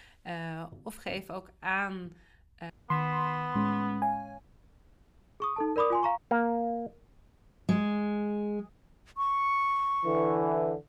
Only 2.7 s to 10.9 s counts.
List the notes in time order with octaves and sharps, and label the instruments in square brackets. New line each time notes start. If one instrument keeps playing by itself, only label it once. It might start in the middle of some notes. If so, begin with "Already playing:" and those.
[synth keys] D#3 B6 E7 [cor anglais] B3 [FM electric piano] C6
[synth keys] A2 G#3 C#4
[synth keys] C#5 F5 [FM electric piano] G#5
[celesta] G#4 C#6 D#6
D#4 A4 A5
A#4 D5 B5 D6 D#6
F4 G#5 C6
F5 A#5 C#6
[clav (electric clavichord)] A#3
[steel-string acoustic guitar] G#3
[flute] C#6
[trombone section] D3 E3